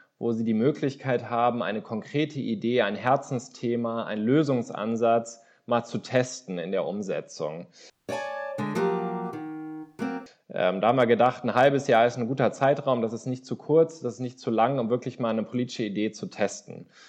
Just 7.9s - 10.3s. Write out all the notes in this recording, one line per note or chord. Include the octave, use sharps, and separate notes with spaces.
C#5 D5 F5 G#5 A5
D3 G#3
F3 F#3 A#3 G4
D#3
F#3 A#3 C4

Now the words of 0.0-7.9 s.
wo sie die Möglichkeit haben, eine konkrete Idee, ein Herzensthema, ein Lösungsansatz mal zu testen in der Umsetzung.